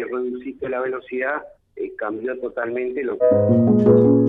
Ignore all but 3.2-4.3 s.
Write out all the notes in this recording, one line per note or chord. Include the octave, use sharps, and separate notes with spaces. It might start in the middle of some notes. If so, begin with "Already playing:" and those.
Already playing: B4 D#5
G#2
A#2
G#3
A#2 G#4 B4
C#4